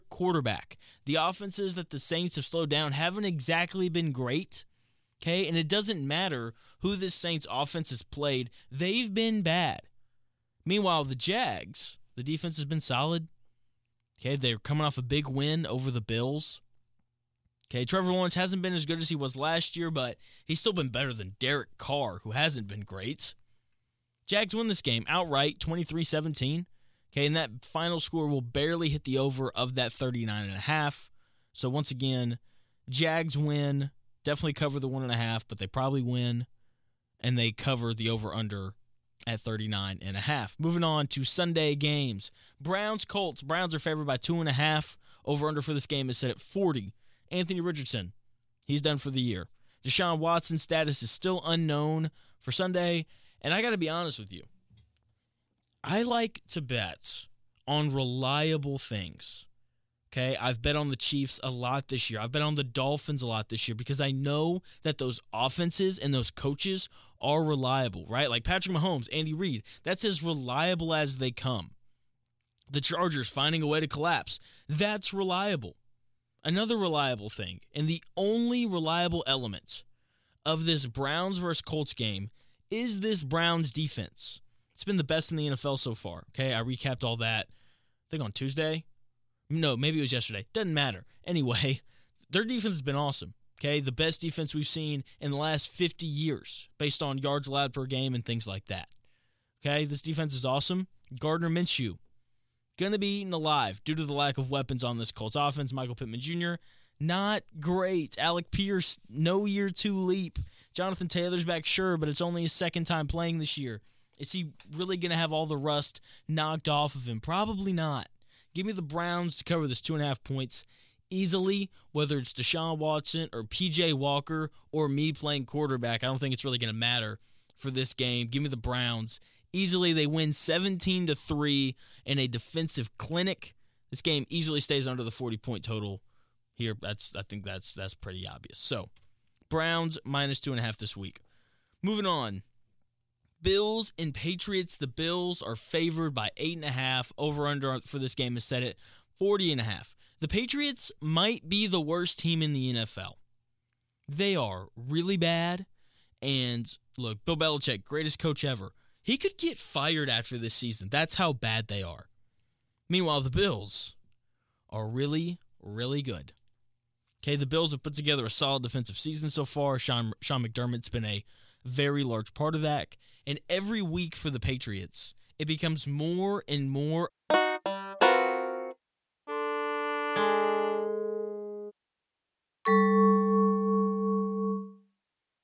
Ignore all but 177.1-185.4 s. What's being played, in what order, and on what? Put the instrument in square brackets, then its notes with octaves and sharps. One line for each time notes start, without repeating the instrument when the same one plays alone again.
[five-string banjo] D#4 F#4
G3
C4 F4 F#4 A#4 B4
[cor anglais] D4 [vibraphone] A4 C6
[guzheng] G#3 [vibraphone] A4
[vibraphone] G3 A4 C#6